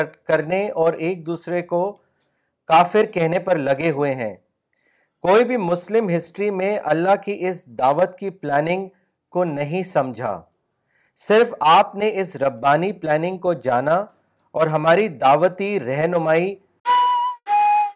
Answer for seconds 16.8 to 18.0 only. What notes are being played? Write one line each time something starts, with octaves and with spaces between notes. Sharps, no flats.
B5
G#5